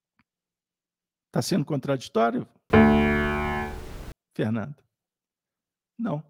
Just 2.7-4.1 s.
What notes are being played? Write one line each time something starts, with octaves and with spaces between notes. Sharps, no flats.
D2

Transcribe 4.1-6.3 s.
Fernando? Não.